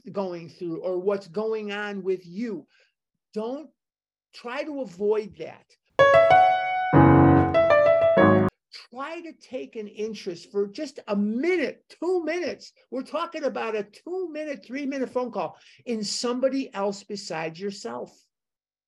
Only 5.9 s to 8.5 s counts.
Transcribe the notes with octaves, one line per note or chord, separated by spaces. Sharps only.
C#5
E5
F#5
F#1 E2 C#3 E3
E5
D5
E5
E5
G#1 G#2 F#3 C#5